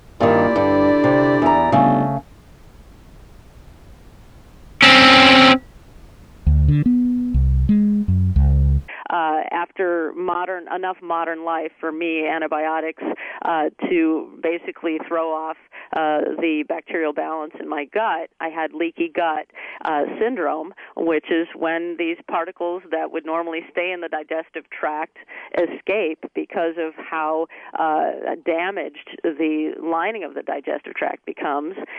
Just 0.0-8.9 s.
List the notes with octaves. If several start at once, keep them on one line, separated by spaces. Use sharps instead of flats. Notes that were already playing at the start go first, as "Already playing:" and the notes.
G2 A#2 D#3 E4 G4 D5
G2 D3
C3
E2 A#5
G1 C#3 A3
C4 C#4
D2
D3
B3
C2
G#3
F#2
C#2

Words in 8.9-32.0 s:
uh, after modern enough modern life for me, antibiotics uh, to basically throw off uh, the bacterial balance in my gut. I had leaky gut uh, syndrome, which is when these particles that would normally stay in the digestive tract escape because of how uh, damaged the lining of the digestive tract becomes,